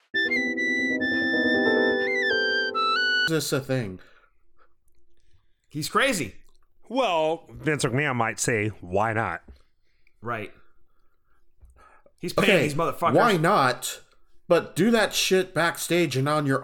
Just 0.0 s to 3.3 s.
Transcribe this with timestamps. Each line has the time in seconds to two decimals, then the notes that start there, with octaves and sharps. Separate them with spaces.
0.14 E4 G4 A6
0.25 B3
0.30 C7
0.36 C4 B6
0.47 C4 E4
0.57 D#4 F#4 B6
0.68 C4
0.79 C4
0.90 B3 D#4
1.00 C4 E4 A6
1.11 C4 E4
1.22 C4
1.33 B3 D#4
1.43 B3 D#4
1.54 G4 B4
1.65 A4 C5
1.76 G4 B4
2.07 C7
2.15 B6
2.22 A6
2.30 A4 C5 G6
2.74 E6
2.96 F#6